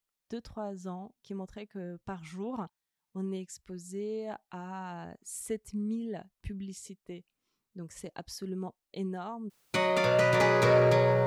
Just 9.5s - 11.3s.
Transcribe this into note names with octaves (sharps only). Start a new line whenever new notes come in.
F#3 D#5 F#5
D5 F5
B2
B4 D#5
F#3 D5
G#4 B4
B2 F#4 A#4
F#3